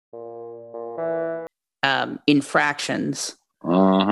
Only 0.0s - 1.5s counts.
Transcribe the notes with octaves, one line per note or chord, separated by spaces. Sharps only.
A#2
A#2
E3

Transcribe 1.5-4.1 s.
um, infractions Uh-huh.